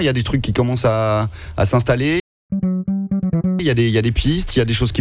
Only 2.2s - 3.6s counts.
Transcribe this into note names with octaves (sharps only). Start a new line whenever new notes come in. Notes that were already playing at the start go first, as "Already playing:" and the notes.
G3
F#3
G3
G3
F#3
E3
F#3